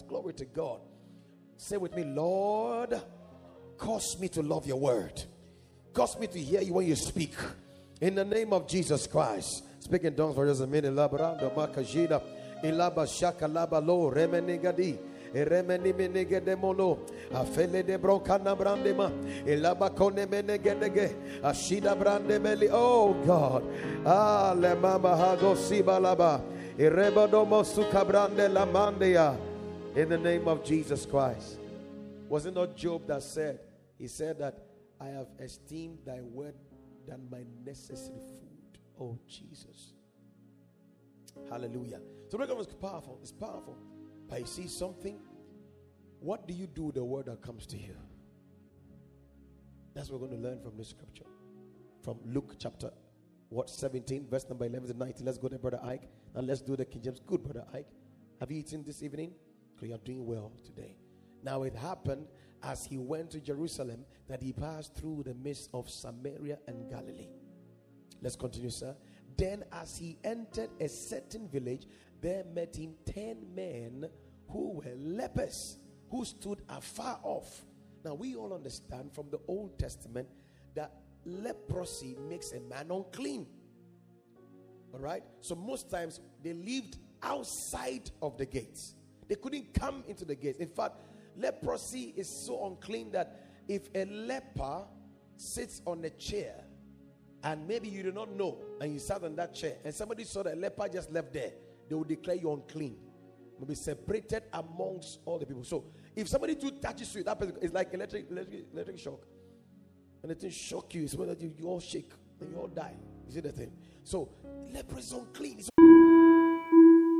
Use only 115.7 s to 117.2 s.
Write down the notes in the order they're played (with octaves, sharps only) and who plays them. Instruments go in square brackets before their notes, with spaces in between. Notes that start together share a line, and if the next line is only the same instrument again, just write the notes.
[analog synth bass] E4